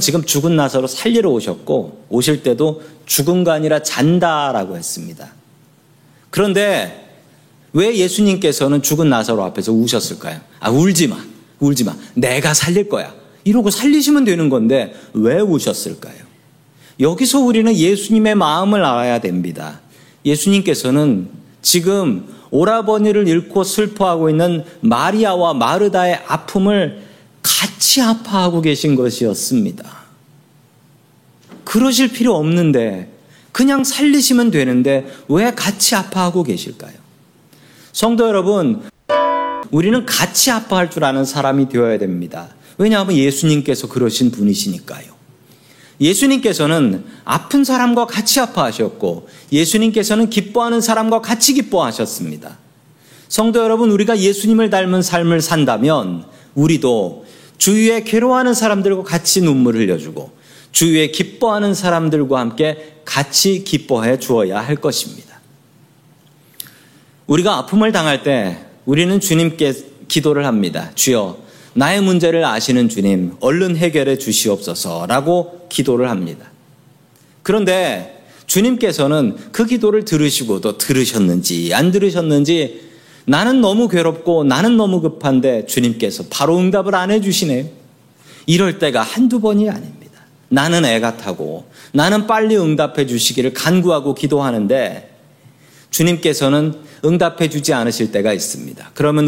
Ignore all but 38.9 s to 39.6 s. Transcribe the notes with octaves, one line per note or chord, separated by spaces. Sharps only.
C#4 E4 B4 D5